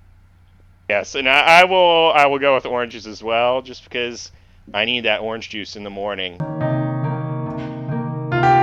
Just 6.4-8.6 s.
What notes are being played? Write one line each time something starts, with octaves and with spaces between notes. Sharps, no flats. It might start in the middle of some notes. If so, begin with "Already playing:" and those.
Already playing: D#3 A#3 C#4
C3 D#4
D#3 A#3
C3
D#3 A#3
C3 F4
G4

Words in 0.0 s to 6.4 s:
Yes, and I, I will. I will go with oranges as well, just because I need that orange juice in the morning.